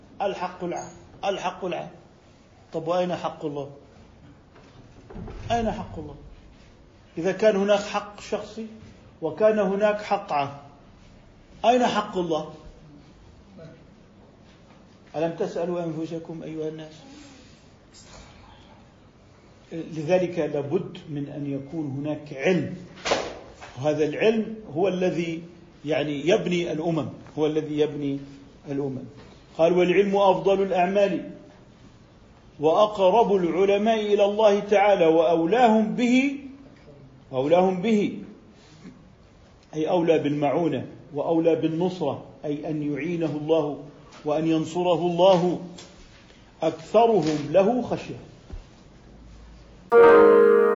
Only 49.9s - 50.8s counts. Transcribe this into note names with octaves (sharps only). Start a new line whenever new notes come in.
A#3
F#3
D#4
G#3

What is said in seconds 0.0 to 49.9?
الحق العام. الحق العام. طب وأين حق الله؟ أين حق الله؟ إذا كان هناك حق شخصي وكان هناك حق عام أين حق الله؟ ألم تسألوا أنفسكم أيها الناس؟ لذلك لابد من أن يكون هناك علم. وهذا العلم هو الذي يعني يبني الأمم هو الذي يبني الأمم. قال والعلم أفضل الأعمال. وأقرب العلماء إلى الله تعالى وأولاهم به واولاهم به أي أولى بالمعونة وأولى بالنصرة أي أن يعينه الله وأن ينصره الله أكثرهم له خشية.